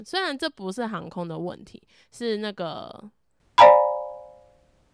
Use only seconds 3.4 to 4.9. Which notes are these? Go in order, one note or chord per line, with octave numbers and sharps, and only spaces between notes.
C5 D5 F5 G#5 A#5 B5